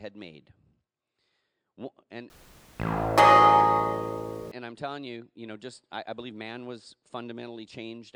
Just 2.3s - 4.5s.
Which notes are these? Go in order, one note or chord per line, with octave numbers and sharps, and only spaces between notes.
A1
F#3 G#4 D#5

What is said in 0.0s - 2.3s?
had made. And,